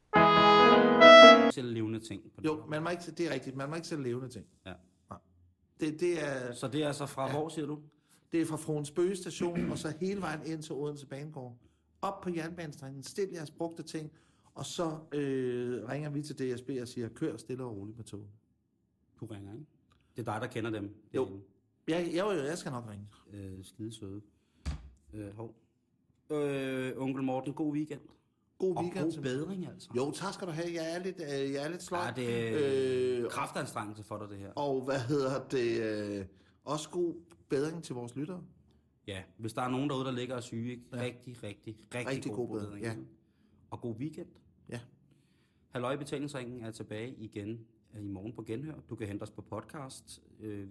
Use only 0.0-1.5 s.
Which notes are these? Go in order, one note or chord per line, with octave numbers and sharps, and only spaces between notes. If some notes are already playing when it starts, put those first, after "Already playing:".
E3 G#3 G#4
E3 G#3
B3
A#3
G#3 B3
B3 D#4 E5
A#3 C#4